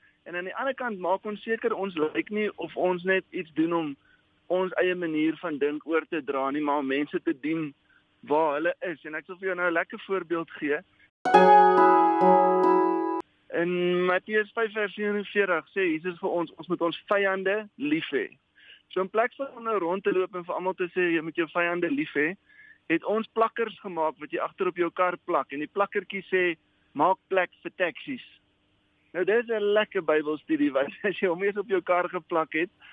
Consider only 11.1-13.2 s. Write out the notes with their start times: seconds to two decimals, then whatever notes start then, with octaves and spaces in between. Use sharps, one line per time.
11.25 F#5
11.34 F#3 G#4 G#5
11.77 E4
12.21 F#3
12.63 E4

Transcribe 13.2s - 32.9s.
In Matteus 5:44 sê Jesus vir ons, ons moet ons vyande lief hê. So in plek van om nou rond te loop en vir almal te sê jy moet jou vyande lief hê, het ons plakkers gemaak wat jy agter op jou kar plak en die plakkertjie sê maak plek vir taksies. Nou dis 'n lekker Bybelstudie wat as jy hom eens op jou kar geplak het,